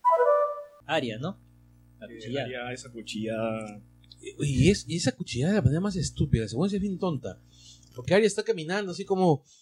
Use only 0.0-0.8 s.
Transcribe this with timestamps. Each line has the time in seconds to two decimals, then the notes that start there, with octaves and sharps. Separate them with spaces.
0.05 B5
0.11 E5
0.18 B4
0.25 D5